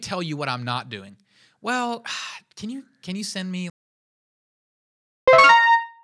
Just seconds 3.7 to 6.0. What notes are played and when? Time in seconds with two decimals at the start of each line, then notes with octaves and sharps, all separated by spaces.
5.27 C5
5.33 E5
5.38 C#6
5.44 F6
5.49 A#5